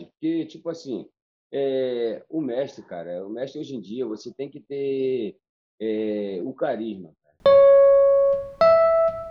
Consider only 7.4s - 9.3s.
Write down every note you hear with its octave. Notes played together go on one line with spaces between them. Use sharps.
C#5
E5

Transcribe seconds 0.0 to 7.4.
Porque, tipo assim, é, o mestre, cara, o mestre hoje em dia, você tem que ter é, o carisma